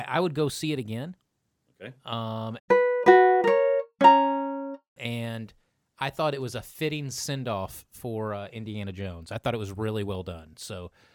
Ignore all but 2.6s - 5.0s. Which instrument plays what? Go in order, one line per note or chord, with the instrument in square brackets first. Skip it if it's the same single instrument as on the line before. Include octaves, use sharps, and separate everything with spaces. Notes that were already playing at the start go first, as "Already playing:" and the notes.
[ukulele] B4
F#4 B4
A#4 C#5
C#4 A#5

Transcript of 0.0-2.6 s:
I would go see it again. Okay. Um,